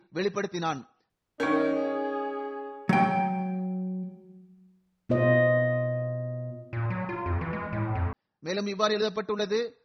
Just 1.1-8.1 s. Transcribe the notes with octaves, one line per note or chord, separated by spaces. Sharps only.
D#3 C#4 D#4 A#4
G#4
F#3 G5
B2 B3 F4 C5 D#5
A#2
F#3
F4
F2
E3
G#3
A2
F2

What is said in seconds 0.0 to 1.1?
வெளிப்படுத்தினான்.